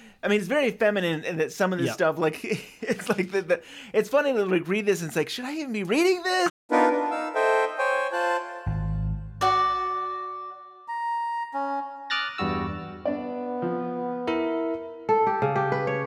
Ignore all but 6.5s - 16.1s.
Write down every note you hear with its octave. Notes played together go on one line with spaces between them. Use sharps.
B3 D4 D#4 F4 A#4 B4
D4
D#4 F5 E6
A4 C5 D#5 E5 G5
C5 C#5 G5 G#5
F4 C5 A5 F#6
G#1
F#4 D5
A#5
C#4
D6 D#6 F6 F#6 A6 A#6
E2 G2 G3 F#4 E6
B3 D4 D5
F3
E4 A#4 E5
A4
G4
C#3
G4
B4
C#5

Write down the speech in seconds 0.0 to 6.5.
I mean, it's very feminine, and that some of this Yeah. stuff, like, it's like the, the. It's funny to like read this, and it's like, should I even be reading this?